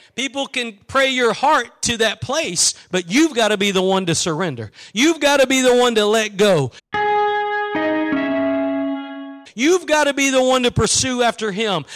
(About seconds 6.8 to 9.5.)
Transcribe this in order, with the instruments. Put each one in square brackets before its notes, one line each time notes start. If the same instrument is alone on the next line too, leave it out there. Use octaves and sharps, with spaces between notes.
[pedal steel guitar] G#4
[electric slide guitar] D#4 D#5
C#4 E5